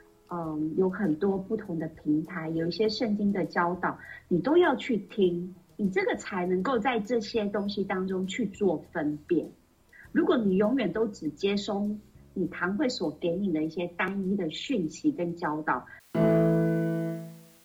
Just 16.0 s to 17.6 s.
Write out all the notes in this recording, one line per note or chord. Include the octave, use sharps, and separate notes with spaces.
E3 A3